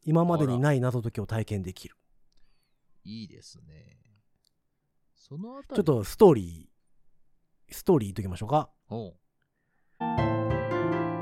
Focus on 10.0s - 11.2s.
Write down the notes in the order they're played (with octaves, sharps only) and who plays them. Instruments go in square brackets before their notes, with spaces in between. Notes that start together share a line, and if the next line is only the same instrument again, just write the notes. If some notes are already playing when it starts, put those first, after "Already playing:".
Already playing: [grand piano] E3 A#3 [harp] G5 A5
[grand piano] A2 [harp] C5 E5
[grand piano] A2 [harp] E4 G4
[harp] D4 F4
[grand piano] E3
[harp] E4 G4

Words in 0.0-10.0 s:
今までにない謎解きを体験できる。いいですね。そのあたり。ちょっ。とストーリー、ストーリー言っときましょうか。おう。